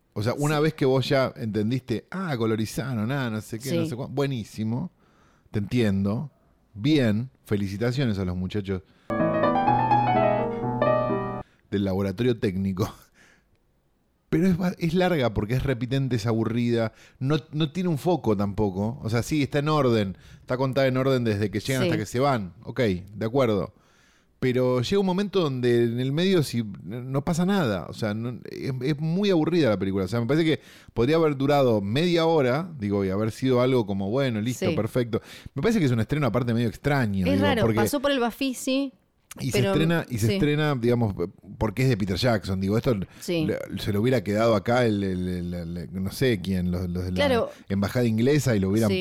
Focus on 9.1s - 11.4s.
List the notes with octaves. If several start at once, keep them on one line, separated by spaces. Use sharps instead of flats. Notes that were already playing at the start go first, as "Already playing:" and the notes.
Already playing: A2 B3 C#5 D5
E3 D#5
D#5
B3 D5
G5
B2 G#5
A5
B2 G#5
F#5
G#3 E5
D#5
A#3
B2
D5
B2 D#5
G3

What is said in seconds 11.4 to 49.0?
del laboratorio técnico. Pero es, es larga porque es repitente, es aburrida, no, no tiene un foco tampoco. O sea, sí, está en orden, está contada en orden desde que llegan Sí. hasta que se van. Ok, de acuerdo. Pero llega un momento donde en el medio si no pasa nada. O sea, no- es, es muy aburrida la película. O sea, me parece que podría haber durado media hora, digo, y haber sido algo como, bueno, listo, Sí. perfecto. Me parece que es un estreno aparte medio extraño. Es digo, raro, porque- pasó por el Bafisi. Y pero- se estrena, y se sí. estrena, digamos, porque es de Peter Jackson. Digo, esto Sí. le- se le hubiera quedado acá el, el- el- el- no sé quién, los, los de la embajada inglesa y lo hubieran Sí.